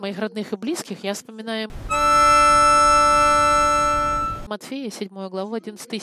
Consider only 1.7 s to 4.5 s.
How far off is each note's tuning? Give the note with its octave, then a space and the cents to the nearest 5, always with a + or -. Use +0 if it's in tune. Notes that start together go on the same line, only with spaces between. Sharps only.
D4 +0 E6 +10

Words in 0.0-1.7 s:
моих родных и близких, я вспоминаю